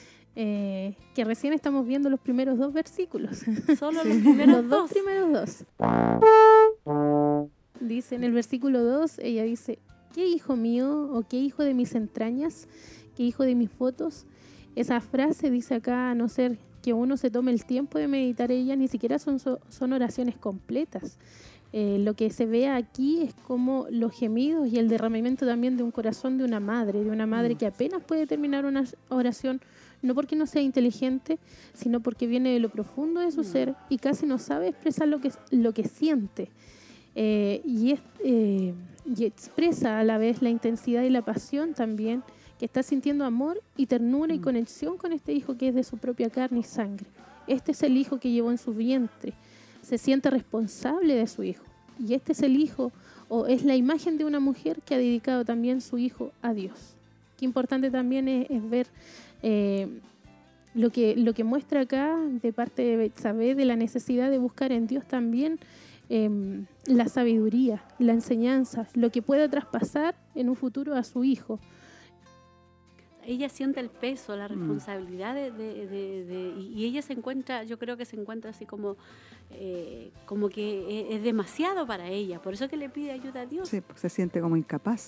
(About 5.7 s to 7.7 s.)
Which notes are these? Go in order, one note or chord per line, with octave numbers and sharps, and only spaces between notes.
A#1
A4
D3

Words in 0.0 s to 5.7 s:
Eh, que recién estamos viendo los primeros dos versículos. Solo los primeros los dos primeros dos.